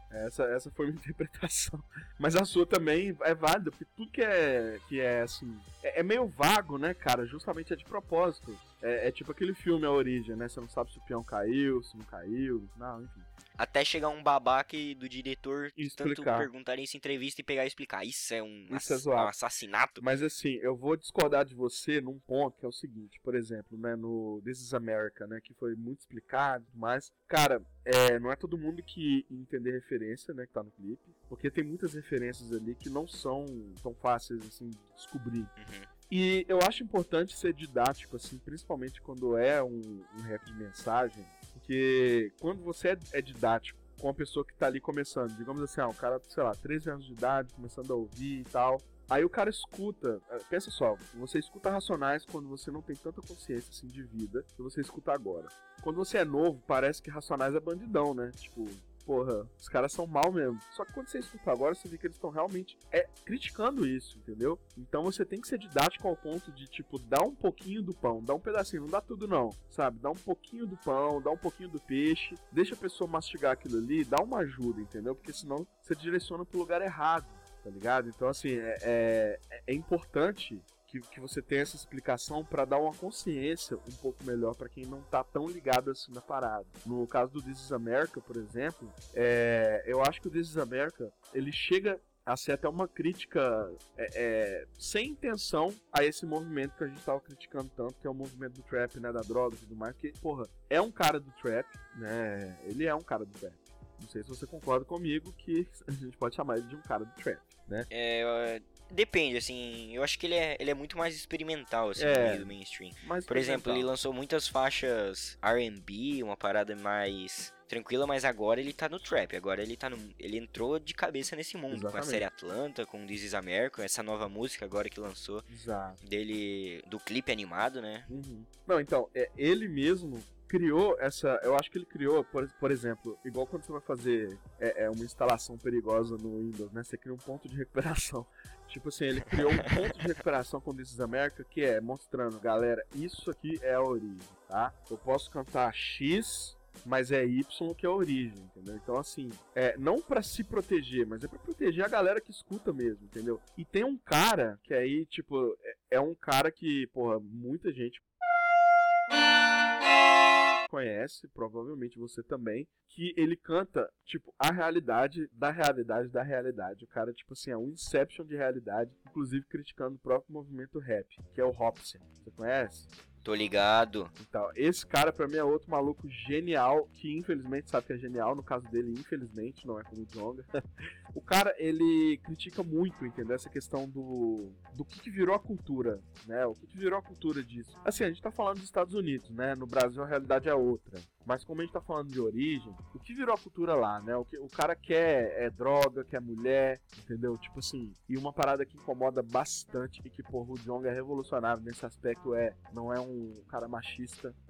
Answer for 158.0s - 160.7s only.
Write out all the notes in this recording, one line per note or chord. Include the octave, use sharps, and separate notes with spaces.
F5
A#3 D4 F#6
C#4 F4 E5